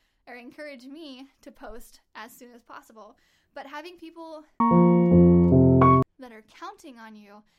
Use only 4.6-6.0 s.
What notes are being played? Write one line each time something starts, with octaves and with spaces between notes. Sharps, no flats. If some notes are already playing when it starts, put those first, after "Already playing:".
Already playing: A#3 A#5 C#6
F3
F2
C3
C#6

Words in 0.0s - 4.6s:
or encourage me to post as soon as possible. But having people